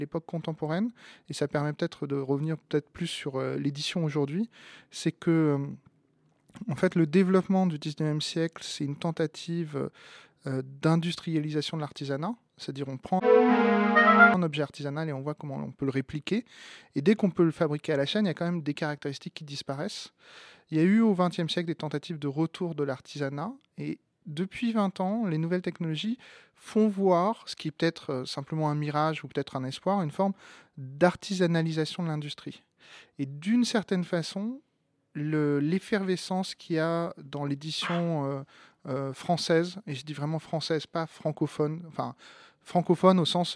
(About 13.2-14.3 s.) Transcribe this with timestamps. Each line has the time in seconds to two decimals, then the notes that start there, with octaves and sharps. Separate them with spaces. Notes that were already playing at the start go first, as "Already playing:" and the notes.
Already playing: A3 B3
13.47 G#3 A#3
13.95 G#3 A#3 D#5
14.07 E5
14.19 F5